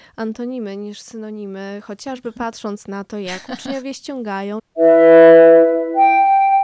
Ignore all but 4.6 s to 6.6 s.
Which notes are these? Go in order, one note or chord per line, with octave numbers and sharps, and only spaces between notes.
E4 B4 E5
G5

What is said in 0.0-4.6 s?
antonimy niż synonimy, chociażby patrząc na to, jak uczniowie ściągają,